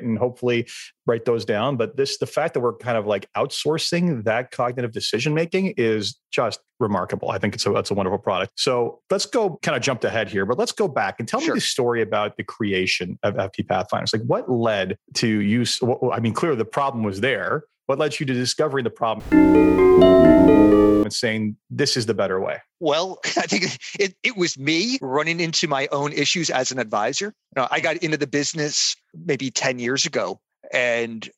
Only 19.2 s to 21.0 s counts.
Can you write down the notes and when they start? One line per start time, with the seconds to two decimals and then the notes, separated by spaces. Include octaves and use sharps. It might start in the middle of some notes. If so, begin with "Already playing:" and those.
19.32 F#2 D#4
19.55 A4
19.78 F#4
19.97 E2
20.01 F#2 E5
20.19 E2
20.25 D#4
20.36 F#2
20.48 A4
20.54 G#2
20.72 G#4